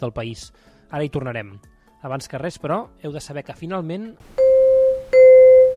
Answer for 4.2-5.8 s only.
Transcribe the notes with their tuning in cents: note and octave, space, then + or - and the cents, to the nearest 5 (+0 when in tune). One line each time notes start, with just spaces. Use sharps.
C5 +10
C5 -25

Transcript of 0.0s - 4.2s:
del país. Ara hi tornarem. Abans que res, però, heu de saber que finalment